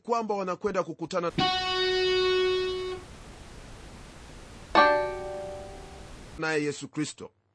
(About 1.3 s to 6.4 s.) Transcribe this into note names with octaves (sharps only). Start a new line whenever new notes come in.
F#4 F#5
F#4 G4 D5 G5 A5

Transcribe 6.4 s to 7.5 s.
naye yesu kristo.